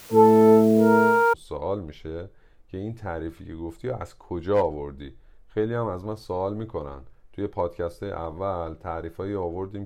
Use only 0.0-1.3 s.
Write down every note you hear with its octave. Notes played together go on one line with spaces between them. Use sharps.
A2 A3 A4
A#4